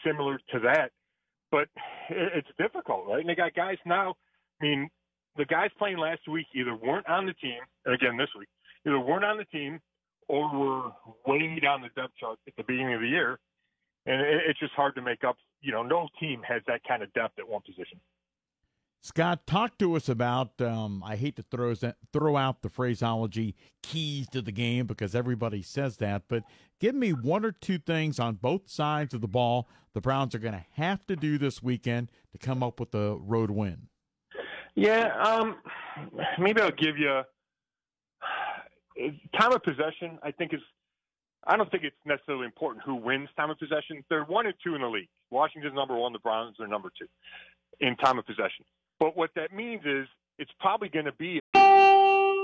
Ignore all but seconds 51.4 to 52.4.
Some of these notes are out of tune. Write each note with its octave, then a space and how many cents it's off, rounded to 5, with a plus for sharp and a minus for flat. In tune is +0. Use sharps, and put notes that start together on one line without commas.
G4 -5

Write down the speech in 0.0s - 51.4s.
similar to that, but it's difficult, right? And they got guys now. I mean, the guys playing last week either weren't on the team, and again this week, either weren't on the team or were way down the depth chart at the beginning of the year, and it's just hard to make up. You know, no team has that kind of depth at one position. Scott, talk to us about. Um, I hate to throw throw out the phraseology "keys to the game" because everybody says that, but give me one or two things on both sides of the ball the Browns are going to have to do this weekend to come up with a road win. Yeah, um, maybe I'll give you time of possession. I think is. I don't think it's necessarily important who wins time of possession. They're one and two in the league. Washington's number one. The Browns are number two in time of possession. But what that means is it's probably going to be